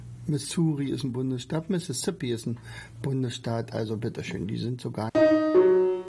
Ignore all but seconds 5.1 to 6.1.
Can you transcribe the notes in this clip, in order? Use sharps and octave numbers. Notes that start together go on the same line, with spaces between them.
D#4
F#3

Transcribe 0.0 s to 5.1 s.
Missouri ist ein Bundesstaat, Mississippi ist ein Bundesstaat, also bitteschön, die sind sogar